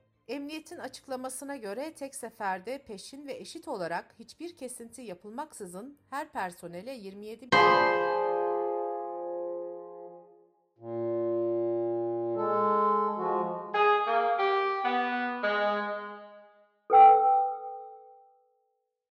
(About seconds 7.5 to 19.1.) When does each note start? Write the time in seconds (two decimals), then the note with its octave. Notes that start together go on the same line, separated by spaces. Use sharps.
7.52 F3 G#4 C5 D5 B5 C6
10.79 A#2
12.36 G#3 A4
13.17 F3 G#3 F#4
13.74 G#4
14.07 A#3
14.38 G4
14.84 B3
15.43 G#3
16.90 A4 B4 G5 E6